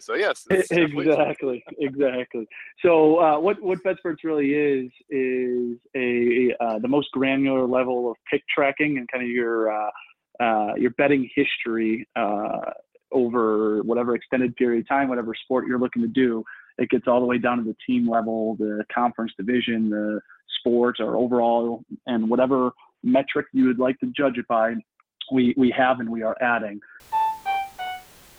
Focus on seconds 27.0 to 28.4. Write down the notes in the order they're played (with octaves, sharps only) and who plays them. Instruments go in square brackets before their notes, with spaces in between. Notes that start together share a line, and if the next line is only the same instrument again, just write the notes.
[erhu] A5
G5
F#5